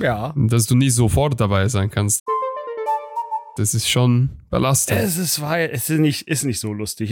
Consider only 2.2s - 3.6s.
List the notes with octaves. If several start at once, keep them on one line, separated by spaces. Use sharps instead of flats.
A4 C6
C5
D5
A#4
A4
D5 A5
A#5
A5